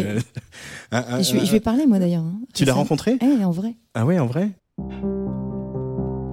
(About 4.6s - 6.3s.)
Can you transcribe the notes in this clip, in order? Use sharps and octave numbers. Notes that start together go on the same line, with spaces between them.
C2
G3
C3
G3
C3
C2